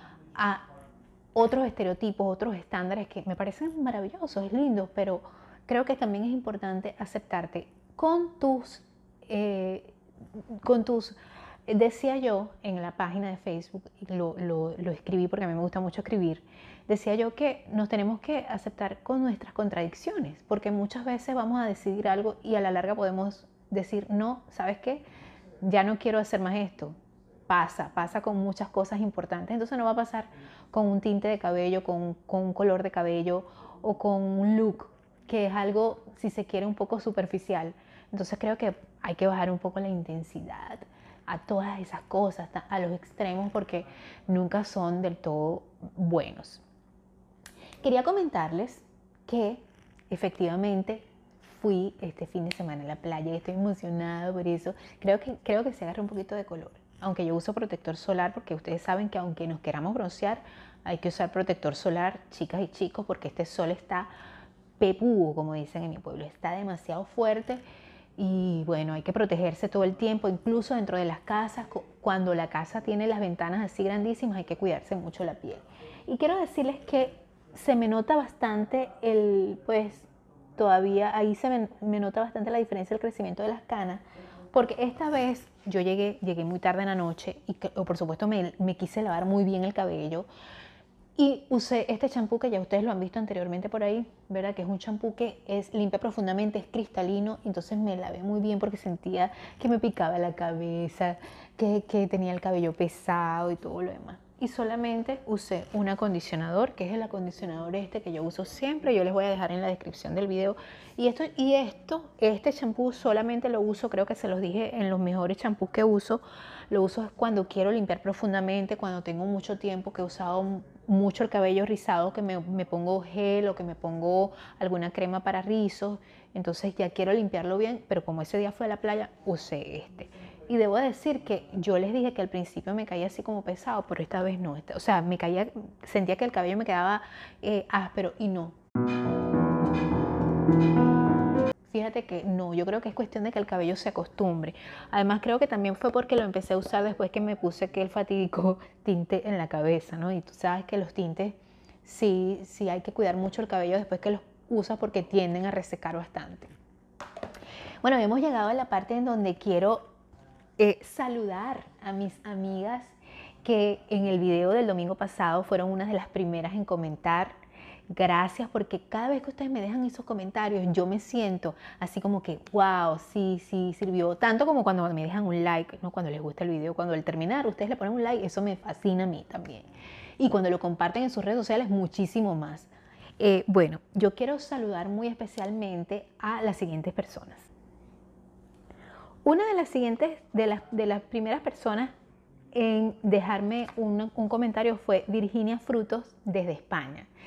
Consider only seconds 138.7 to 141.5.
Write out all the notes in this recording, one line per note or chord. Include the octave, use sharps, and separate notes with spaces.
B2
F1
E2
D#2
E1
E1
E3
B3
G#2
C4